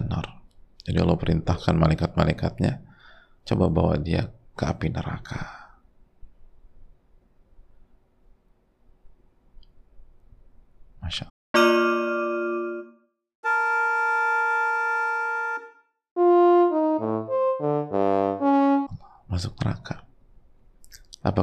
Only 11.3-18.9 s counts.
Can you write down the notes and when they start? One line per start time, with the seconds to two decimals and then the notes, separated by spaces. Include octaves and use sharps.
11.54 A#3 F4 D5 D6 F6 D#7
13.44 A#4 A5
16.17 F4
16.72 D#4
17.00 A2
17.29 C5
17.60 D3
17.92 G2
18.41 C#4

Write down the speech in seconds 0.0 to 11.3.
nar. Jadi Allah perintahkan malaikat-malaikatnya coba bawa dia ke api neraka. Masya